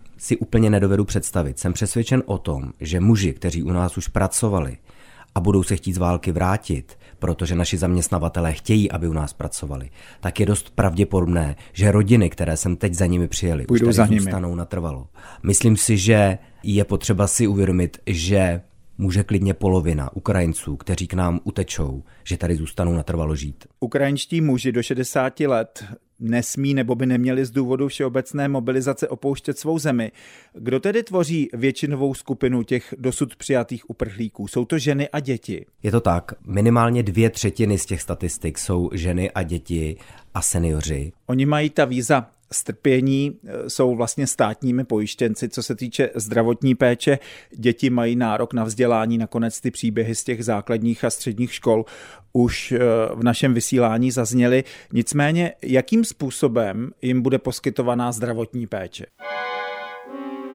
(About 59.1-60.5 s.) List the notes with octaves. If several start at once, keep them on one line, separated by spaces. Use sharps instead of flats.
B4 D5 F#5 G#5 C6
C4 C#4 G4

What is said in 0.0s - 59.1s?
si úplně nedovedu představit. Jsem přesvědčen o tom, že muži, kteří u nás už pracovali a budou se chtít z války vrátit, protože naši zaměstnavatelé chtějí, aby u nás pracovali, tak je dost pravděpodobné, že rodiny, které jsem teď za nimi přijeli, Půjdou už tady za nimi. zůstanou natrvalo. Myslím si, že je potřeba si uvědomit, že může klidně polovina Ukrajinců, kteří k nám utečou, že tady zůstanou natrvalo žít. Ukrajinští muži do 60 let nesmí nebo by neměli z důvodu všeobecné mobilizace opouštět svou zemi. Kdo tedy tvoří většinovou skupinu těch dosud přijatých uprchlíků? Jsou to ženy a děti? Je to tak. Minimálně dvě třetiny z těch statistik jsou ženy a děti a seniori. Oni mají ta víza strpění, e, jsou vlastně státními pojištěnci, co se týče zdravotní péče. Děti mají nárok na vzdělání, nakonec ty příběhy z těch základních a středních škol už e, v našem vysílání zazněly. Nicméně, jakým způsobem jim bude poskytovaná zdravotní péče?